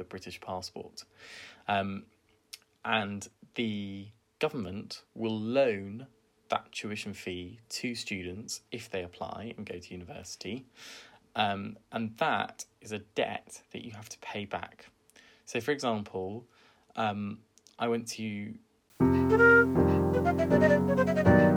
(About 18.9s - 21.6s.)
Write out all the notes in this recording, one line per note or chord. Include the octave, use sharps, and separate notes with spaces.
F2 C3 F3
A4
A#4
F2 C3 D#3 G3
B4
F5
E5
F#2 C#3 F#3 B3 D5
D#5
D5
C#5
C5
E5
D#5
G2 D#3 F#3 B3 D5